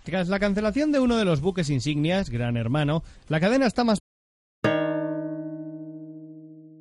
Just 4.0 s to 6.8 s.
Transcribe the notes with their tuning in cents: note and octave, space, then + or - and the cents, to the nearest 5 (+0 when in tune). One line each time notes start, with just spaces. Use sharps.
D#3 +20 D4 +40 C#5 +0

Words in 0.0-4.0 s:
Tras la cancelación de uno de los buques insignias, Gran Hermano, la cadena está más